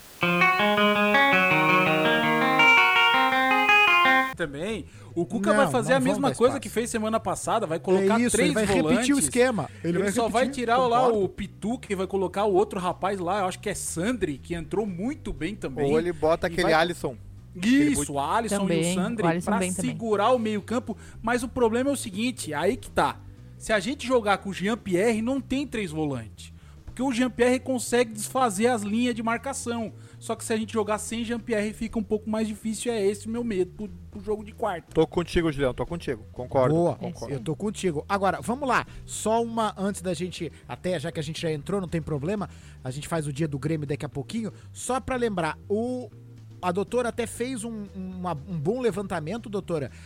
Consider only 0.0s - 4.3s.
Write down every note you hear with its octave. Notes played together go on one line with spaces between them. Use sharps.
F3
F#4
G#3
G#3
G#3
C#4
F#3
D#3
F#3
D#3
A#3
D#3
C4
A#4
F#4
A#4
C4
C4
G#4
G#4
F4
C4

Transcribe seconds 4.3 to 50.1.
também. O Cuca Não, vai fazer a mesma coisa que fez semana passada, vai colocar é isso, três ele vai volantes. repetir o esquema. Ele, vai só vai repetir, tirar lá o Pitu, que vai colocar o outro rapaz lá, eu acho que é Sandri, que entrou muito bem também. Ou ele bota E aquele vai- Alisson. Isso, o Alisson e Também, o Sandri o Alisson pra bem também. segurar o meio-campo. Mas o problema é o seguinte: aí que tá. Se a gente jogar com o Jean-Pierre, não tem três volantes. Porque o Jean-Pierre consegue desfazer as linhas de marcação. Só que se a gente jogar sem Jean-Pierre, fica um pouco mais difícil. É esse o meu medo pro, pro jogo de quarta. Tô contigo, Julião, tô contigo. Concordo. Boa, concordo. eu tô contigo. Agora, vamos lá. Só uma antes da gente, até já que a gente já entrou, não tem problema. A gente faz o dia do Grêmio daqui a pouquinho. Só pra lembrar, o a doutora até fez um, uma- um bom levantamento, doutora,